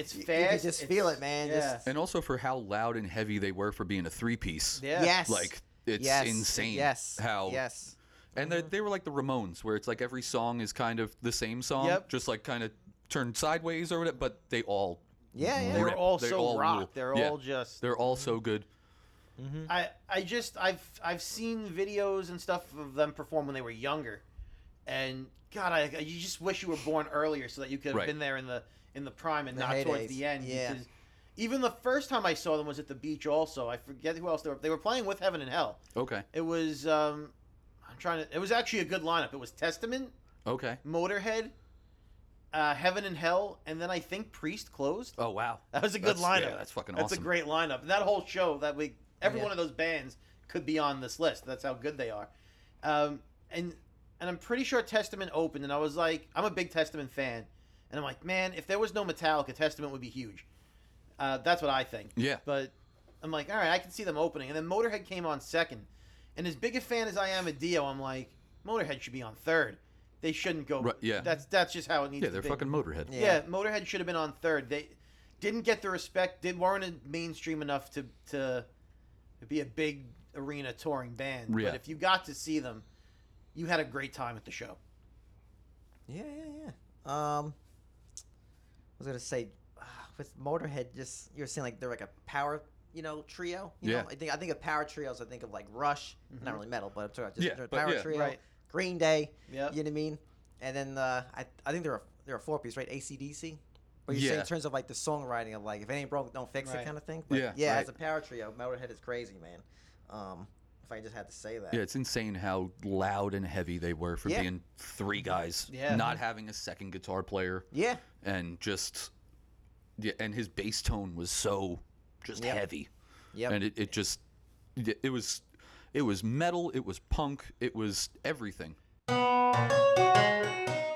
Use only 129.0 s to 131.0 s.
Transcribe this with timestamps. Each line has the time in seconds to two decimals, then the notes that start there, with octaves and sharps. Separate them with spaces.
129.08 B3
129.53 A#2
129.70 C#5
129.96 F#4
130.15 G#3
130.43 F#4
130.67 D#4